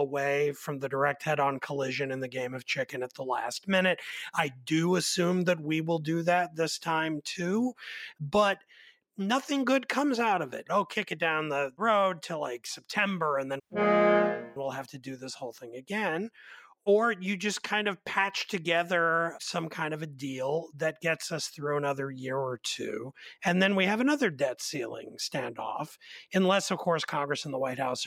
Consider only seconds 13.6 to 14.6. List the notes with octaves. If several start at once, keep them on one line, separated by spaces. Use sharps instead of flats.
A#2 F3 G#3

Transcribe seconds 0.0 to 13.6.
away from the direct head on collision in the game of chicken at the last minute. I do assume that we will do that this time too. But nothing good comes out of it. Oh, kick it down the road till like September and then